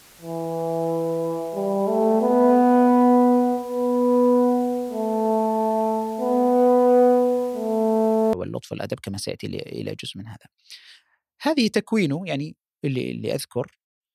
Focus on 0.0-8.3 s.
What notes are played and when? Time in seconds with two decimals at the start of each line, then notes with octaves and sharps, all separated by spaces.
0.21 E3
1.55 G3
1.88 A3
2.22 B3
3.55 B3
4.88 A3
6.21 B3
7.55 A3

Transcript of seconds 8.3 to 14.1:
واللطف والأدب كما سيأتي إلى جزء من هذا. هذه تكوينه يعني اللي اللي أذكر